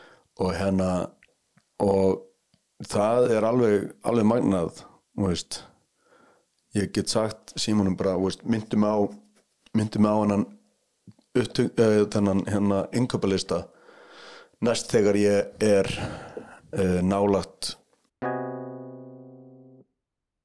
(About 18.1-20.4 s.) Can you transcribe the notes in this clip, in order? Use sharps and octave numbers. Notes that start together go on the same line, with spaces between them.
C3 B3 F#4 D#5 G#5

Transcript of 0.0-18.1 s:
Og hérna og það er alveg alveg magnað veist. Ég get sagt símanum bara mig á myndi mig á hennan uh, þennan hérna innköpalista næst þegar ég er uh, nálagt